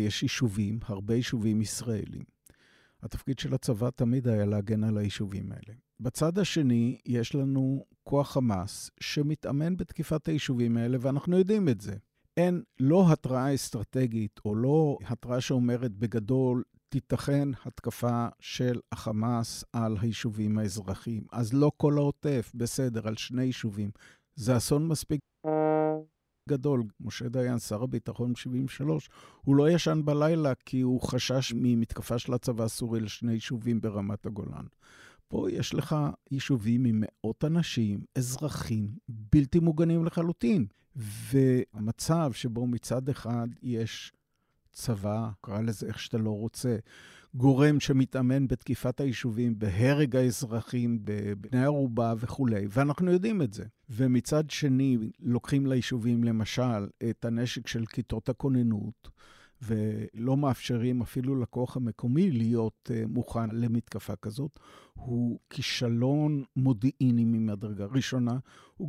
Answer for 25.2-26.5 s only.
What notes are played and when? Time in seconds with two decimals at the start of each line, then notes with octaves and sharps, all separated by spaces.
25.45 D#3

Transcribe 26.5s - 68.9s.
גדול. משה דיין, שר הביטחון 73, הוא לא ישן בלילה כי הוא חשש ממתקפה של הצבא הסורי לשני יישובים ברמת הגולן. פה יש לך יישובים עם מאות אנשים, אזרחים, בלתי מוגנים לחלוטין. והמצב שבו מצד אחד יש צבא, קרא לזה איך שאתה לא רוצה, גורם שמתאמן בתקיפת היישובים, בהרג האזרחים, בבני ערובה וכולי, ואנחנו יודעים את זה. ומצד שני, לוקחים ליישובים, למשל, את הנשק של כיתות הכוננות, ולא מאפשרים אפילו לכוח המקומי להיות uh, מוכן למתקפה כזאת, הוא כישלון מודיעיני ממדרגה ראשונה, הוא